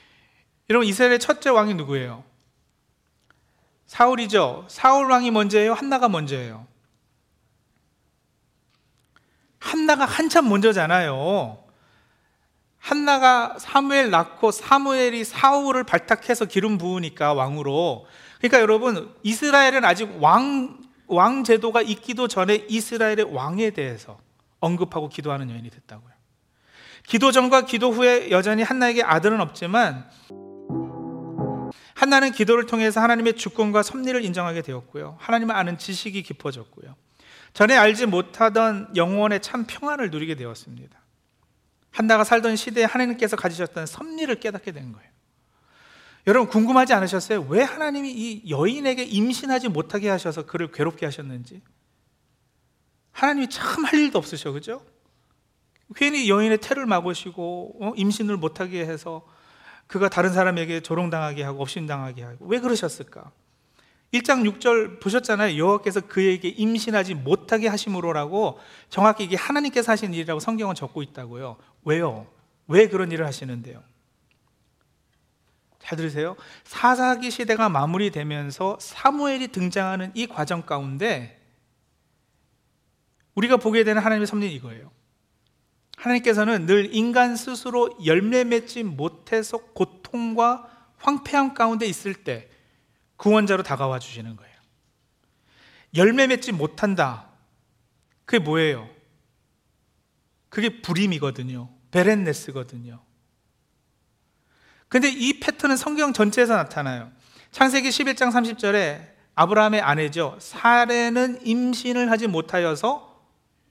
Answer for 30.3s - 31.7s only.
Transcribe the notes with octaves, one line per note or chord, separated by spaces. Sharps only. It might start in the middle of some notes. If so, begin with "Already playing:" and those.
Already playing: G2 G3 F4
E2 C3 E3
E2 C3 E3 G#3 C4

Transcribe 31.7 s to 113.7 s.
한나는 기도를 통해서 하나님의 주권과 섭리를 인정하게 되었고요. 하나님을 아는 지식이 깊어졌고요. 전에 알지 못하던 영원의 참 평안을 누리게 되었습니다. 한나가 살던 시대에 하나님께서 가지셨던 섭리를 깨닫게 된 거예요. 여러분 궁금하지 않으셨어요? 왜 하나님이 이 여인에게 임신하지 못하게 하셔서 그를 괴롭게 하셨는지? 하나님이 참 할 일도 없으셔, 그죠? 괜히 여인의 태를 막으시고 어? 임신을 못하게 해서 그가 다른 사람에게 조롱당하게 하고 업신당하게 하고 왜 그러셨을까? 1장 6절 보셨잖아요. 여호와께서 그에게 임신하지 못하게 하심으로라고 정확히 이게 하나님께서 하신 일이라고 성경은 적고 있다고요. 왜요? 왜 그런 일을 하시는데요? 잘 들으세요. 사사기 시대가 마무리되면서 사무엘이 등장하는 이 과정 가운데 우리가 보게 되는 하나님의 섭리는 이거예요. 하나님께서는 늘 인간 스스로 열매 맺지 못해서 고통과 황폐함 가운데 있을 때 구원자로 다가와 주시는 거예요. 열매 맺지 못한다. 그게 뭐예요? 그게 불임이거든요. 베렌네스거든요. 근데 이 패턴은 성경 전체에서 나타나요. 창세기 11장 30절에 아브라함의 아내죠. 사례는 임신을 하지 못하여서